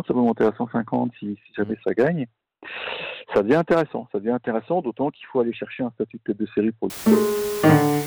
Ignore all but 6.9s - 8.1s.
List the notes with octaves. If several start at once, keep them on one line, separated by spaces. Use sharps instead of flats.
A3
G#3
D#3
D3